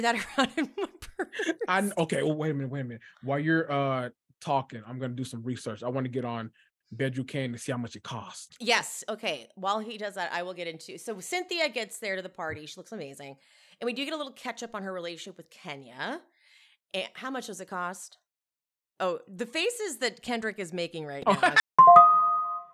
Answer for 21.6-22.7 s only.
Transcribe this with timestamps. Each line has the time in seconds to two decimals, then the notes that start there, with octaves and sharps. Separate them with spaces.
21.79 C6
21.87 F5
21.96 D#6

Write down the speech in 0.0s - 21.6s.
that around in my purse. I okay. Oh, wait a minute. Wait a minute. While you're uh talking, I'm gonna do some research. I want to get on Bedroom Can to see how much it costs. Yes. Okay. While he does that, I will get into. So Cynthia gets there to the party. She looks amazing, and we do get a little catch up on her relationship with Kenya. And how much does it cost? Oh, the faces that Kendrick is making right oh now as